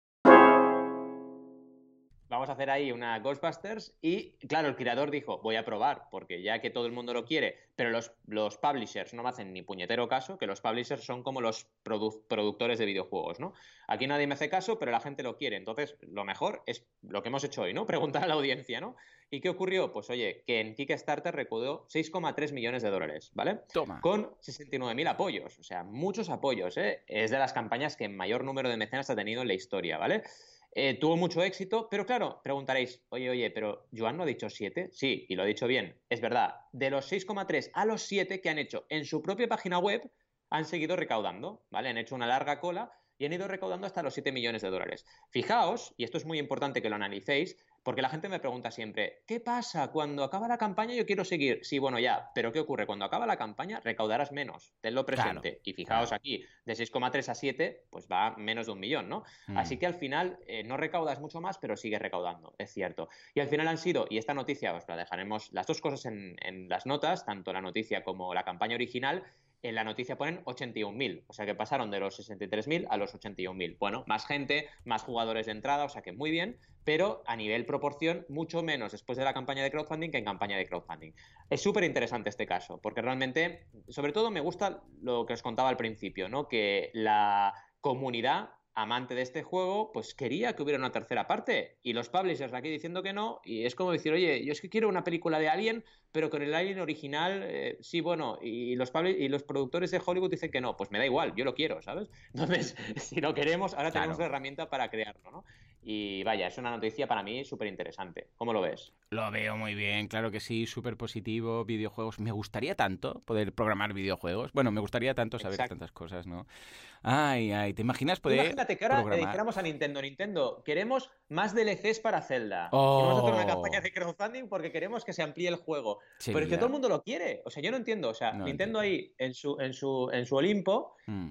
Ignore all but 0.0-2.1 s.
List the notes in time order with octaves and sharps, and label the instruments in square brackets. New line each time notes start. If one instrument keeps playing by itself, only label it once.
[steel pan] C4 E4 F4 G#4 C5 C#5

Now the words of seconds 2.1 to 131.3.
vamos a hacer ahí una Ghostbusters y claro, el creador dijo, voy a probar, porque ya que todo el mundo lo quiere, pero los, los publishers no me hacen ni puñetero caso, que los publishers son como los productores de videojuegos, ¿no? Aquí nadie me hace caso, pero la gente lo quiere, entonces lo mejor es lo que hemos hecho hoy, ¿no? Preguntar a la audiencia, ¿no? ¿Y qué ocurrió? Pues oye, que en Kickstarter recaudó 6,3 millones de dólares, ¿vale? Toma. Con 69.000 apoyos, o sea, muchos apoyos, ¿eh? Es de las campañas que mayor número de mecenas ha tenido en la historia, ¿vale? Eh, tuvo mucho éxito, pero claro, preguntaréis, oye, oye, pero Joan no ha dicho 7? Sí, y lo ha dicho bien, es verdad. De los 6,3 a los 7 que han hecho en su propia página web, han seguido recaudando, ¿vale? Han hecho una larga cola y han ido recaudando hasta los 7 millones de dólares. Fijaos, y esto es muy importante que lo analicéis, porque la gente me pregunta siempre, ¿qué pasa cuando acaba la campaña? Yo quiero seguir. Sí, bueno, ya, pero ¿qué ocurre? Cuando acaba la campaña recaudarás menos, tenlo presente. y fijaos aquí, de 6,3 a 7, pues va menos de un millón, ¿no? Mm. Así que al final eh, no recaudas mucho más, pero sigues recaudando, es cierto. Y al final han sido, y esta noticia os la dejaremos, las dos cosas en, en las notas, tanto la noticia como la campaña original, en la noticia ponen 81.000, o sea que pasaron de los 63.000 a los 81.000. Bueno, más gente, más jugadores de entrada, o sea que muy bien, pero a nivel proporción mucho menos después de la campaña de crowdfunding que en campaña de crowdfunding. Es súper interesante este caso, porque realmente, sobre todo me gusta lo que os contaba al principio, ¿no? Que la comunidad amante de este juego, pues quería que hubiera una tercera parte. Y los publishers aquí diciendo que no, y es como decir, oye, yo es que quiero una película de Alien, pero con el Alien original, eh, sí, bueno, y los, y los productores de Hollywood dicen que no, pues me da igual, yo lo quiero, ¿sabes? Entonces, si lo queremos, ahora tenemos la herramienta para crearlo, ¿no? Y vaya, es una noticia para mí súper interesante. ¿Cómo lo ves? Lo veo muy bien, claro que sí, súper positivo, videojuegos. Me gustaría tanto poder programar videojuegos. Bueno, me gustaría tanto saber tantas cosas, ¿no? Ay, ay, ¿te imaginas poder Imagínate que ahora le dijéramos a Nintendo, Nintendo, queremos más DLCs para Zelda. Oh. Queremos hacer una campaña de crowdfunding porque queremos que se amplíe el juego. Pero es que todo el mundo lo quiere. O sea, yo no entiendo. O sea, Nintendo ahí en su, en su, en su Olimpo mm.